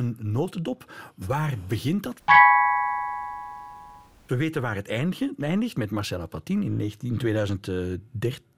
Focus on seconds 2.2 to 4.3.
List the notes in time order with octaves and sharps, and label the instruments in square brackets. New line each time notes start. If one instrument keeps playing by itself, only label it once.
[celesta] G#5 B5 C#6 G#6 B6 C#7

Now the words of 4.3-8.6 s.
We weten waar het eindigt, eindigt met Marcella Patin in 19, 2013.